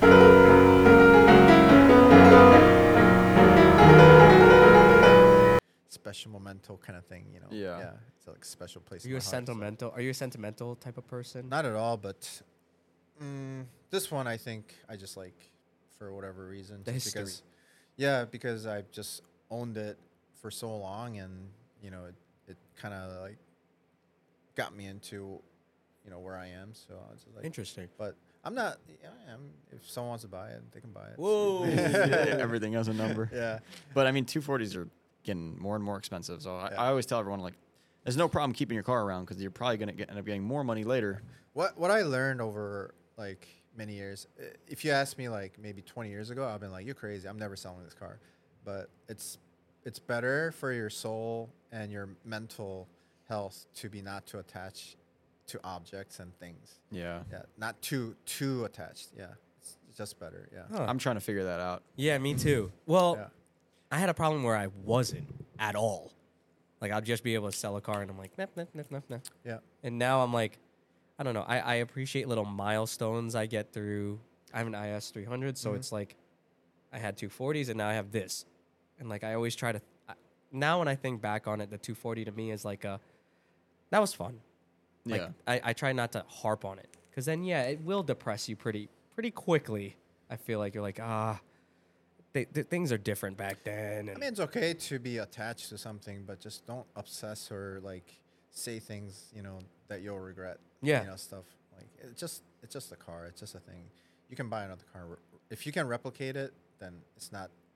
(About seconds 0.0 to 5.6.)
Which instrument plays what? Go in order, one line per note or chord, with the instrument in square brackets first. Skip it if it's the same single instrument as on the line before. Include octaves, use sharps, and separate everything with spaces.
[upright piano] F#2 C#3 F#3 A#3 A#4
B4
A#4
F#2 C#3 F#3 A#3
C#2 C#3 F#3 A#3 A#4
A#4
G#4
C#2 C#3 F#3 A#3 F#4
E4
F#1 F#2 E3 C#4
B3
F#1 F#2 E3 A#3
A#3
B3
B1 A#2 A#3 D#4
B1 A#2 A#3
E1 D#2 D#3 F#3 A#3
E4
E1 D#2 D#3 F#3 A#3 G#4
A#4
B4
A#4
B1 A#2 G#3 G#4
F#4
A#4
B4
B1 A#2 G#3 A#4
G#4
A#4
B1 A#2 G#3 B4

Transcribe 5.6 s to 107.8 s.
special memento kind of thing. You know? Yeah. Yeah. It's like a special place. Are in you my a heart, so- sentimental? Are you a sentimental type of person? Not at all, but mm, this one I think I just like for whatever reason. The just history. Because, yeah, because I've just owned it for so long, and you know, it, it kind of like got me into, you know, where I am. So I was just like, Interesting. but I'm not. Yeah, I'm, if someone wants to buy it, they can buy it. Whoa. Everything has a number. yeah. But I mean, 240s are getting more and more expensive. So I, Yeah. I always tell everyone like, there's no problem keeping your car around because you're probably gonna get, end up getting more money later. What what I learned over like many years, uh, if you asked me like maybe 20 years ago, I've been like, "You're crazy. I'm never selling this car." But it's it's better for your soul and your mental health to be not too attached to objects and things. Yeah. Yeah, not too too attached. Yeah, it's just better. Yeah. Huh. I'm trying to figure that out. Yeah, me too. Well, Yeah. I had a problem where I wasn't at all. Like I'd just be able to sell a car, and I'm like, nah, nah, nah, nah, nah. Yeah. And now I'm like, I don't know. I, I appreciate little milestones I get through. I have an IS 300, so Mhm. it's like I had 240s, and now I have this. And like I always try to. I, now when I think back on it, the 240 to me is like a that was fun. Like yeah. I, I try not to harp on it because then yeah, it will depress you pretty pretty quickly. I feel like you're like ah, they, the things are different back then. I mean, it's okay to be attached to something, but just don't obsess or like say things you know that you'll regret. Yeah. you know stuff like it's just it's just a car. It's just a thing. You can buy another car if you can replicate it. Then it's not